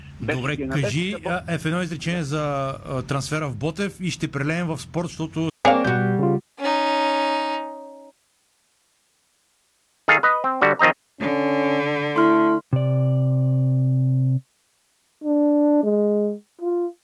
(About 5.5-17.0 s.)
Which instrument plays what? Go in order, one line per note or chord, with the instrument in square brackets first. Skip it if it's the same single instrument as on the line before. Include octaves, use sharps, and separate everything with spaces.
[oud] A#3 D4 C#5 [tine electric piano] C4 [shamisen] G#4 F5
[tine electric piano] B2 G6 [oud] G3 F#4
[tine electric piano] C#3 F4
[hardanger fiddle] C#4 D#4
[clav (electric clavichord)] D#3 G#4 A4 F5 G#5
B4 D#5
C4
D3 G3 F#4
D#3 F3 C4 D#5 A#5
[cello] D3 [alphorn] C#4
[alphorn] A3 [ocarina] E4 [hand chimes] C6 F6
[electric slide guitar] C3 D5
[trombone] D4
G#3
F4